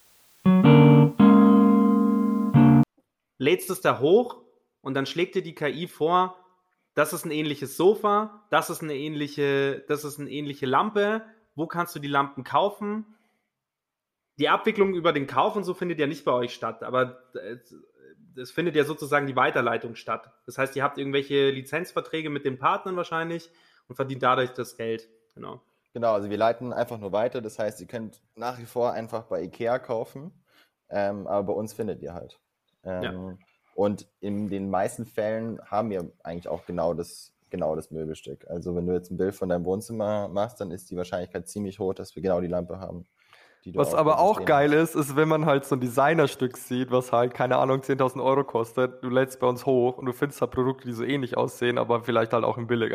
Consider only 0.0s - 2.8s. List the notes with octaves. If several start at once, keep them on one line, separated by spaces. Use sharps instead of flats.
F#3
D3 A#3 C#4 D4 A#4
G#3 A#3 C#4
C#3 A#3 D4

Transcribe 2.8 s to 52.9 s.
lädst es da hoch und dann schlägt dir die KI vor, das ist ein ähnliches Sofa, das ist eine ähnliche, das ist eine ähnliche Lampe, wo kannst du die Lampen kaufen? Die Abwicklung über den Kauf und so findet ja nicht bei euch statt, aber äh, es findet ja sozusagen die Weiterleitung statt. Das heißt, ihr habt irgendwelche Lizenzverträge mit den Partnern wahrscheinlich und verdient dadurch das Geld. Genau. Genau, also wir leiten einfach nur weiter. Das heißt, ihr könnt nach wie vor einfach bei Ikea kaufen, ähm, aber bei uns findet ihr halt. Ähm, ja. Und in den meisten Fällen haben wir eigentlich auch genau das, genau das Möbelstück. Also wenn du jetzt ein Bild von deinem Wohnzimmer machst, dann ist die Wahrscheinlichkeit ziemlich hoch, dass wir genau die Lampe haben. Was aber auch geil ist, ist, wenn man halt so ein Designerstück sieht, was halt, keine Ahnung, 10.000 Euro kostet, du lädst bei uns hoch und du findest halt Produkte, die so ähnlich aussehen, aber vielleicht halt auch im Billig.